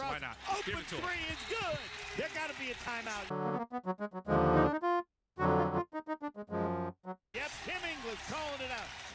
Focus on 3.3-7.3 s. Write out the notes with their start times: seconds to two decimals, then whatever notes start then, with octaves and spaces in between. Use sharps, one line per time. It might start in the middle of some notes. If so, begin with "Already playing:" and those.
Already playing: D3 F#3
3.45 A#3
3.53 B3
3.58 A#3
3.72 B3
3.86 F#3
4.00 G#3
4.13 F#3
4.27 D#2 D3 F3 G#3
4.55 D#4
4.64 D4
4.72 D#4
4.83 F4
5.39 F2 D3 F#3 F#4
5.58 F4
5.76 F4
5.94 D#4
6.08 D#4
6.22 D4
6.37 G#3
6.50 F#2 F3 G#3
7.06 F#3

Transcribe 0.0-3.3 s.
Ross. Why not? Open it three is good. There got to be a timeout.